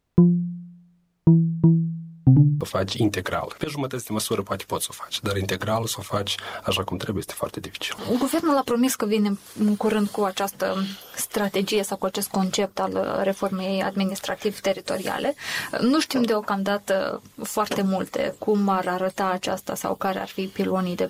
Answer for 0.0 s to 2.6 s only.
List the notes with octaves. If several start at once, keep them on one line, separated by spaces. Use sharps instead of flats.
F3
E3
E3
C3
D3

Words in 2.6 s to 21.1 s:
o faci integral. Pe jumătăți de măsură poate poți să o faci, dar integral să o faci așa cum trebuie este foarte dificil. Guvernul a promis că vine în curând cu această strategie sau cu acest concept al reformei administrativ-teritoriale. Nu știm deocamdată foarte multe cum ar arăta aceasta sau care ar fi pilonii de